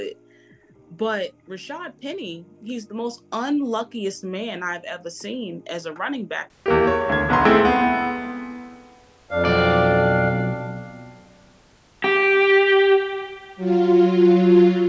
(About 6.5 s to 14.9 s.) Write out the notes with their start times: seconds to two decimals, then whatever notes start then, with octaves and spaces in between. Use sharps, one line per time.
6.66 E2 A#3 G4
6.87 C#5
7.09 D2 G#6
7.29 E1 B1 B3 B4 A#5 C6
7.45 G#3 A3 C4 E4 G#4 G5
7.65 B3
9.31 F2 D4 F5
9.45 B1 D5
12.04 G4
13.56 F#3 F4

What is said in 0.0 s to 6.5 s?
it. But Rashaad Penny, he's the most unluckiest man I've ever seen as a running back